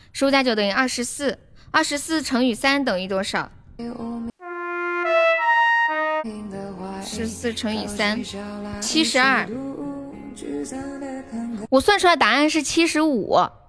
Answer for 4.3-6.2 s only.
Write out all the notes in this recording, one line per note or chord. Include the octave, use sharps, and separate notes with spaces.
F4
E5
A#5
D#4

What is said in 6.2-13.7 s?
十四乘以三，七十二。我算出来答案是七十五。